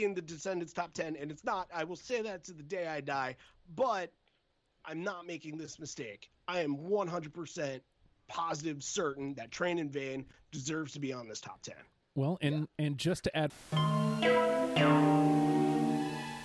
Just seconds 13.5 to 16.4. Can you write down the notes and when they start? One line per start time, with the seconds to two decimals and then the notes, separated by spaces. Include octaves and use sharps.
13.72 D#3 A3 C6 F6
14.22 C4 E4 B4 F5
14.76 D3 D#3 G4 D5 F5
15.10 A#3 D#4 F#4
15.77 G#5 A5 B5